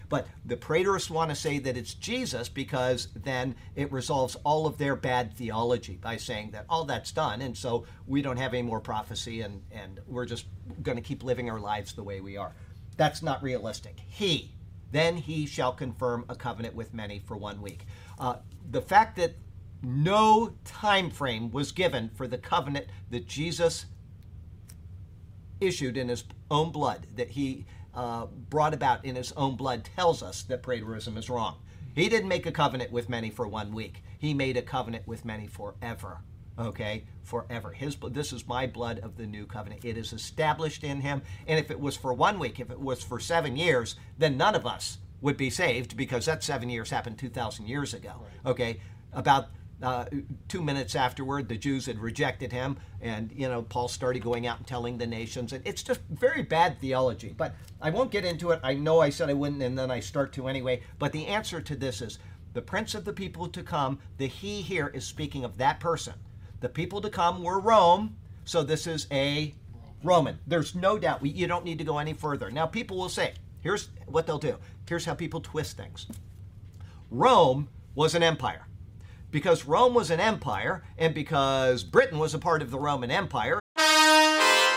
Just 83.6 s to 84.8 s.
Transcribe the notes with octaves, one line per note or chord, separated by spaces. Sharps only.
D#4
A#3 F4 G4 A4 B4 C5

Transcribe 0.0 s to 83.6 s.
But the preterists want to say that it's Jesus because then it resolves all of their bad theology by saying that all that's done. And so we don't have any more prophecy and, and we're just going to keep living our lives the way we are. That's not realistic. He, then he shall confirm a covenant with many for one week. Uh, the fact that no time frame was given for the covenant that Jesus issued in his own blood, that he uh, brought about in his own blood, tells us that preterism is wrong. He didn't make a covenant with many for one week. He made a covenant with many forever. Okay, forever. His this is my blood of the new covenant. It is established in him. And if it was for one week, if it was for seven years, then none of us would be saved because that seven years happened two thousand years ago. Okay, about uh, two minutes afterward, the Jews had rejected him, and you know Paul started going out and telling the nations, and it's just very bad theology. But I won't get into it. I know I said I wouldn't, and then I start to anyway. But the answer to this is the prince of the people to come. The he here is speaking of that person. The people to come were Rome, so this is a Roman. There's no doubt. We, you don't need to go any further. Now, people will say, here's what they'll do. Here's how people twist things. Rome was an empire. Because Rome was an empire, and because Britain was a part of the Roman Empire,